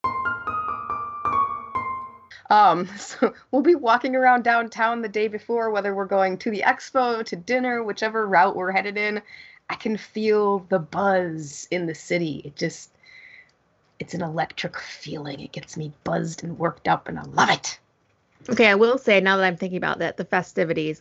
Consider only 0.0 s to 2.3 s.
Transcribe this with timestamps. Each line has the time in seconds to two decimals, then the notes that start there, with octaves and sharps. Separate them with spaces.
0.04 C6
0.25 F6
0.47 D#6
0.68 D6
0.90 D6
1.25 D6
1.33 C#6
1.75 C6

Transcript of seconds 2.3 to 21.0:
Um, so we'll be walking around downtown the day before, whether we're going to the expo, to dinner, whichever route we're headed in. I can feel the buzz in the city. It just, it's an electric feeling. It gets me buzzed and worked up, and I love it. Okay, I will say now that I'm thinking about that, the festivities.